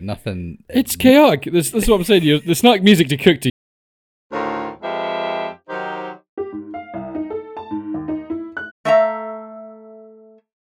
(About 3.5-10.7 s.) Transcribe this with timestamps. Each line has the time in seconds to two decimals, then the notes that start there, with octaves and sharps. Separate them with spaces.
4.32 D2 A2 D#3 F4 C5 C#5
4.83 F2 F3 G#3 G4 B4 E5
5.69 D#3 F#3 D#4 G4 C5
6.37 G4
6.52 G#2
6.74 F5
6.94 C2
7.15 D#4
7.30 A4
7.57 A5
7.71 G#2
7.94 D#2
8.08 D#4
8.30 E4
8.57 F#6
8.85 A3 A4 E5 F5 G#5 A#5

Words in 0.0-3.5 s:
nothing. it's chaotic. This, this is what I'm saying. You, it's not music to cook to.